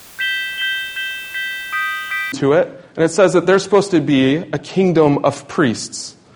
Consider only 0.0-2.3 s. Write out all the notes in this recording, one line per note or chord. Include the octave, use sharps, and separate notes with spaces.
G6 B6 E7 G7
G6 B6 E7 G7
G6 B6 E7 G7
G6 B6 E7 G7
D#6 G6 B6 D7
D#6 G6 B6 D7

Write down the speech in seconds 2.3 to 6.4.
to it, and it says that they're supposed to be a kingdom of priests.